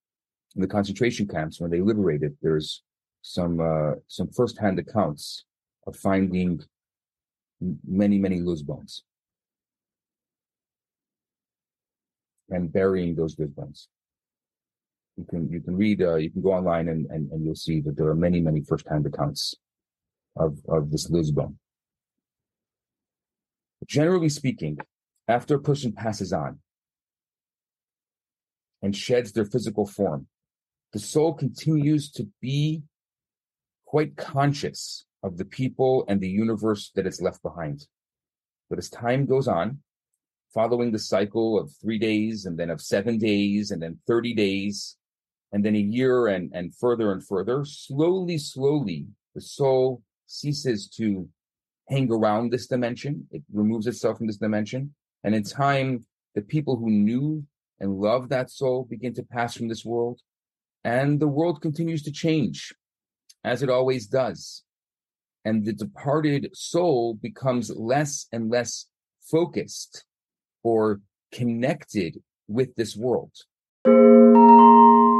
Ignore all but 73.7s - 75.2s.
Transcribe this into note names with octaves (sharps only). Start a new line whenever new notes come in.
A#3 G#4 C5
A#5
A#5
C6